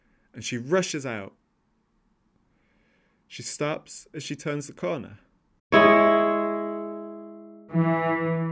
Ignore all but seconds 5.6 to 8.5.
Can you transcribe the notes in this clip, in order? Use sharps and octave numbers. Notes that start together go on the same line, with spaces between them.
G#3 E4 C#5
E3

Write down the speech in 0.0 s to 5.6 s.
and she rushes out. She stops as she turns the corner.